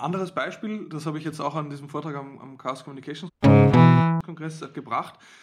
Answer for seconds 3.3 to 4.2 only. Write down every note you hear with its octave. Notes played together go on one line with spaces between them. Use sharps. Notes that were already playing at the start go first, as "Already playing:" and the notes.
G#2 C#3
B2 E3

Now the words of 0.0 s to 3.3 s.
Ein anderes Beispiel, das habe ich jetzt auch an diesem Vortrag am, am Chaos Communications